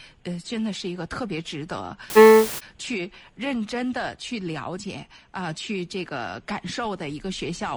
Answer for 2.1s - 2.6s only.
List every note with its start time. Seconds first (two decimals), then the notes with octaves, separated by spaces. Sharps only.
2.16 A3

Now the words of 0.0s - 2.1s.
呃，真的是一个特别值得